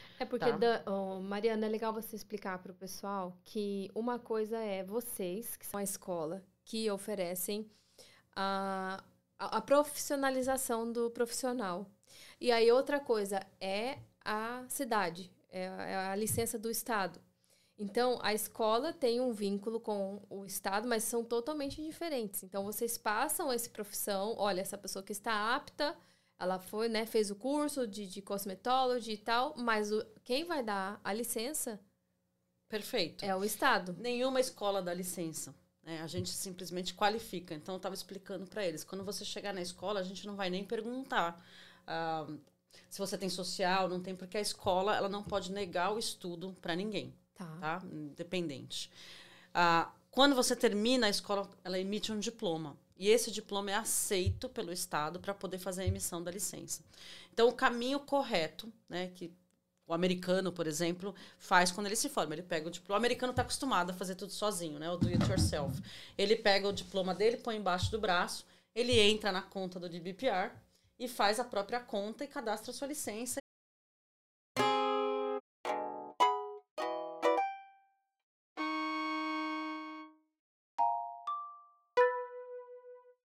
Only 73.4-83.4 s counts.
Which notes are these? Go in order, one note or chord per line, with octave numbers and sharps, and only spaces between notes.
C4 G#4
B2 D3 G#3
G#4 F#5 B5
E3 F#4 D#5
E4 F#4 B4 D5
G5
D#4 C#6
F5 G#5 A#5
D6
B4 B5 E6 A6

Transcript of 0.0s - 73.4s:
É porque, tá? da, oh, Mariana, é legal você explicar para o pessoal que uma coisa é vocês, que são a escola, que oferecem a, a, a profissionalização do profissional. E aí, outra coisa é a cidade, é, é a licença do Estado. Então, a escola tem um vínculo com o Estado, mas são totalmente diferentes. Então, vocês passam essa profissão, olha, essa pessoa que está apta, ela foi, né, fez o curso de, de cosmetology e tal, mas o, quem vai dar a licença Perfeito. é o Estado. Nenhuma escola dá licença. né? a gente simplesmente qualifica. Então, eu estava explicando para eles. Quando você chegar na escola, a gente não vai nem perguntar ah, se você tem social, não tem, porque a escola ela não pode negar o estudo para ninguém, Tá. tá? Independente. Ah, quando você termina a escola, ela emite um diploma. E esse diploma é aceito pelo Estado para poder fazer a emissão da licença. Então, o caminho correto, né, que o americano, por exemplo, faz quando ele se forma. Ele pega o diploma. O americano está acostumado a fazer tudo sozinho, né? O do it yourself. Ele pega o diploma dele, põe embaixo do braço, ele entra na conta do DBPR e faz a própria conta e cadastra a sua licença.